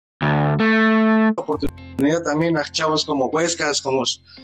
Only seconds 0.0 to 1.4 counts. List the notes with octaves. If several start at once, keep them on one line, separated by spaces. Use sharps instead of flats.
D2
A3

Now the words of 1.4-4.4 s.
oportunidad también a chavos como Huescas, como